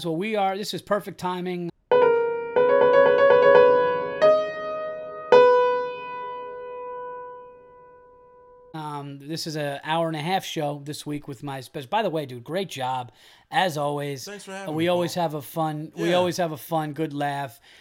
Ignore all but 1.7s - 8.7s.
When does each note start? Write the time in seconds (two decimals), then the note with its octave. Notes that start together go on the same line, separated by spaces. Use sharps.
1.91 B4
2.02 A#4
2.56 B4
2.69 C#5
2.81 B4
2.93 C#5
3.06 B4
3.18 C#5
3.30 B4
3.42 C#5
3.55 B4
4.22 D#5
5.32 B4